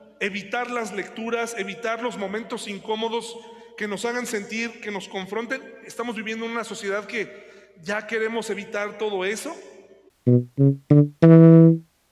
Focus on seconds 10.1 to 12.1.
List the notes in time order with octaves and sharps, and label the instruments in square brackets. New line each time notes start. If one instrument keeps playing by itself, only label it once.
[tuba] B2
C#3
D3
E3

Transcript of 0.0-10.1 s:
evitar las lecturas, evitar los momentos incómodos que nos hagan sentir, que nos confronten. Estamos viviendo en una sociedad que ya queremos evitar todo eso